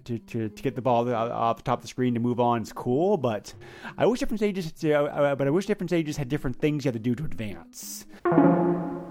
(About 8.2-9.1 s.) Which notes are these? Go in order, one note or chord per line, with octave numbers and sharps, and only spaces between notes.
F4
E3
C#4
F3